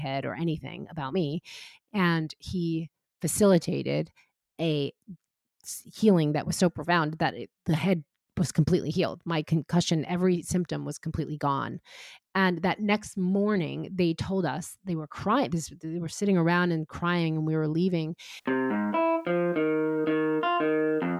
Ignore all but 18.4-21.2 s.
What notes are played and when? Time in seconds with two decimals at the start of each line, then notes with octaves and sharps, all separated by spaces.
18.47 C3
18.70 G#2
18.94 E4
19.27 F3
19.56 D#3
20.07 D#3
20.43 F4
20.60 D#3
21.02 F2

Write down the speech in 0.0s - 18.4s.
head or anything about me, and he facilitated a healing that was so profound that it, the head was completely healed. My concussion, every symptom was completely gone. And that next morning, they told us they were crying. They were sitting around and crying, and we were leaving,